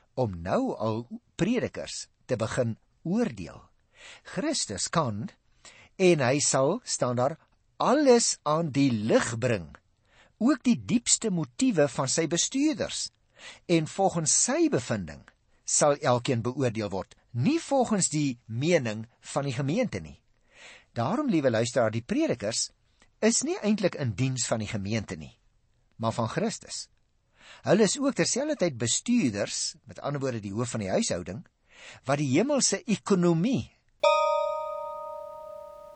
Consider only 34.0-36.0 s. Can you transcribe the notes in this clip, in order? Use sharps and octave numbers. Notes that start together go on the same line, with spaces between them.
D5 D#5 A#5 D#6